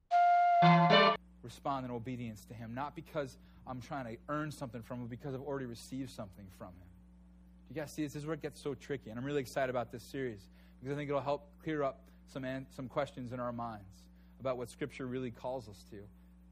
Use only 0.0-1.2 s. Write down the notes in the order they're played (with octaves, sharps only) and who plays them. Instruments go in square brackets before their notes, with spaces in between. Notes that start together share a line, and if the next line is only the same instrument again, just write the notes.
[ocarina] F5
[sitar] E3
G3 A3 D5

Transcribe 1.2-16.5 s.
respond in obedience to Him, not because I'm trying to earn something from Him, because I've already received something from Him. You guys see this? Is where it gets so tricky. And I'm really excited about this series because I think it'll help clear up some, an- some questions in our minds about what Scripture really calls us to.